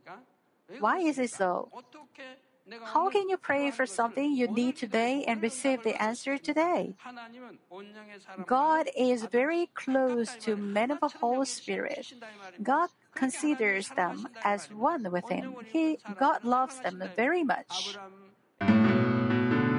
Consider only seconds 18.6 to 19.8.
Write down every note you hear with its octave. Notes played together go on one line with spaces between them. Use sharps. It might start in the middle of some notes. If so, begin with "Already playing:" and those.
G2
A2
B2
A2
B2
D3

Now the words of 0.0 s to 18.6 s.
Why is it so? How can you pray for something you need today and receive the answer today? God is very close to men of a whole spirit. God considers them as one with Him. He, God loves them very much.